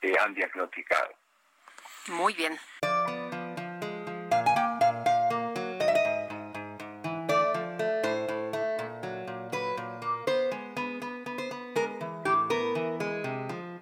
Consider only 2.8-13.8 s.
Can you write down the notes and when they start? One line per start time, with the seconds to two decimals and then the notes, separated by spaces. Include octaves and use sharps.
2.83 F3 D5
3.08 B3
3.32 F3
3.57 F3
3.82 G#3
4.07 F3
4.31 A#2 F5
4.46 G#5
4.56 A#3 G5
4.81 A#2 F5
5.06 A#2 F5
5.30 A#3
5.56 F#3
5.80 G#2 D#5
5.88 E5
5.95 D#5
6.05 G#2
6.30 G#2
6.54 G#2
6.80 G#2
7.04 E3
7.29 A3 D5
7.54 F3
7.79 A3
8.03 A2 C5
8.28 A2
8.53 A3
8.79 A#2
9.03 F#3
9.27 A#2
9.52 F#3 B4
9.77 A#2
10.02 A#3
10.27 B3 C5
10.52 G#3
10.77 B3
11.02 B3
11.26 B3
11.38 C5
11.51 B3
11.76 G#3 A#4
12.01 E3
12.25 A2 G4
12.50 B3 A#4
12.75 E3
13.00 G#3
13.24 C3
13.49 F3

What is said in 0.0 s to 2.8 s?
han diagnosticado. Muy bien.